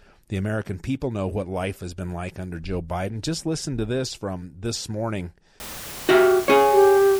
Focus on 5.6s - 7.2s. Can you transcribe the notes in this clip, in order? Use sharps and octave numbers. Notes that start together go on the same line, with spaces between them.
F#4 G4 E5
G#4 C#5
G4